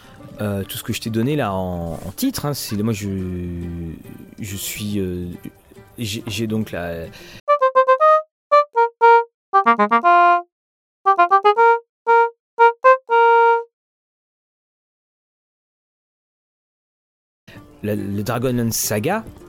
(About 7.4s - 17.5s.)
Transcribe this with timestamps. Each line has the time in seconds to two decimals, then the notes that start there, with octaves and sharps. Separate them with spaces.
7.49 D5
7.62 C5
7.75 C5
7.88 C5
8.00 D#5
8.52 D5
8.76 A#4
9.02 A#4
9.54 G4
9.66 A#3
9.79 G#3
9.91 A#3
10.04 F4
11.06 G4
11.18 F4
11.31 G4
11.45 G#4
11.57 A#4
12.08 A#4
12.60 A#4
12.84 C5
13.10 A#4